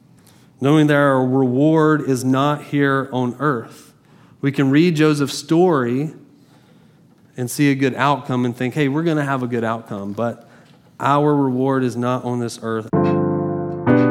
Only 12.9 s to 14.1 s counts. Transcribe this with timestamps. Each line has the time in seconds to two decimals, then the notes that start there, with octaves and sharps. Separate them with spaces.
12.93 G2 D3 F3 C4
13.86 B2 B3 D4 G4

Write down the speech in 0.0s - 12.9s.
Knowing that our reward is not here on earth. We can read Joseph's story and see a good outcome and think, hey, we're going to have a good outcome. But our reward is not on this earth.